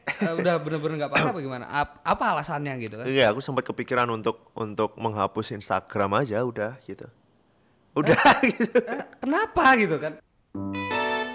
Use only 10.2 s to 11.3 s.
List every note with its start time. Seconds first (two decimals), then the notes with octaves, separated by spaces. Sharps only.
10.55 G2
10.75 B4
10.91 B3 F#4 A4 D5 E5 A#5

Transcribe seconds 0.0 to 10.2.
Eh, udah bener-bener nggak pakai apa gimana? Ap- apa alasannya gitu kan? Iya, aku sempat kepikiran untuk untuk menghapus Instagram aja udah gitu. Udah gitu. Eh, kenapa gitu kan?